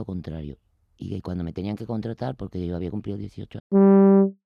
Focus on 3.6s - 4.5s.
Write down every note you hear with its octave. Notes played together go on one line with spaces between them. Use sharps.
G3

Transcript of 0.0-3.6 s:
contrario. Y cuando me tenían que contratar, porque yo había cumplido 18